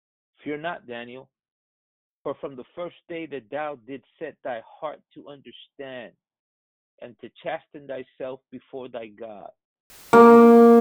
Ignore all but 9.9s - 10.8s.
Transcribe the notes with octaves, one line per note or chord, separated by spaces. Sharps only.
A#3